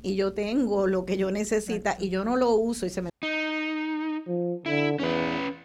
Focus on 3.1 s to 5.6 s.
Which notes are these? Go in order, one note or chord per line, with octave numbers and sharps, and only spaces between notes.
D#4
F3
D3 E4
E2 C#4 B4